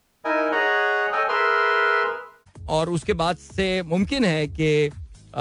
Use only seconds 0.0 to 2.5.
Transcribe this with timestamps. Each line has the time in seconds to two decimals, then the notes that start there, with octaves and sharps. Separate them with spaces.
0.25 D#4 E4 A#4 D#5 G#5
0.52 G#4 C#5 D#5 F#5 A#5
1.12 A4 C#5 D#5 G5 G#5
1.29 G#4 A#4 B4 E5 C6 F6